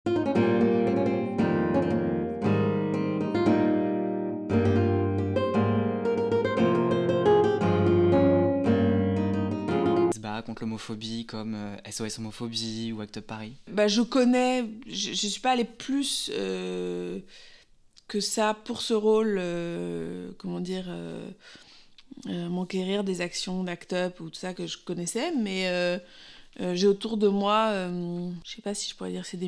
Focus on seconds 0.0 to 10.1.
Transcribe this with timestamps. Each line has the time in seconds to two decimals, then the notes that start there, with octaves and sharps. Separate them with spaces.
0.06 F4
0.16 D#4
0.26 C#4
0.35 A#2 G3 A#3 C4
0.61 A#3
0.87 C4
0.96 C#4
1.06 C4
1.38 F2 D#3 G3 A#3
1.74 C#4
1.82 C4
1.90 A#3
2.42 G#2 D#3 G3
2.94 C4
3.21 D#4
3.35 F4
3.46 A#2 G3 A#3 D#4
4.50 G2 G3 A#3
4.65 G4
4.76 F4
5.18 G4
5.36 C5
5.54 G#2 G3 A#3
6.05 A#4
6.17 A#4
6.32 A#4
6.45 C5
6.57 C3 F3 A#3 C5
6.75 A#4
6.91 C5
7.09 C5
7.26 G#4
7.44 G4
7.61 G2 F3 G#3 F4
7.86 F4
8.12 C#4
8.64 G2 G3 A#3
9.16 D#4
9.33 D#4
9.51 D#4
9.68 F2 C#3 G#3 F4
9.86 F4
9.96 F4